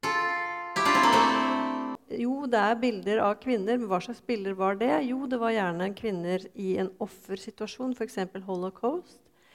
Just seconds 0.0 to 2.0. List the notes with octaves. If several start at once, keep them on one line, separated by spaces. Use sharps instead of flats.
F4 A4
E4 G4
D4 F4
C4 E4
A#3 D4
A3 C4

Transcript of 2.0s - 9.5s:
Jo, det er bilder av kvinner, men hva slags bilder var det? Jo, det var gjerne kvinner i en offersituasjon, f.eks. holocaust.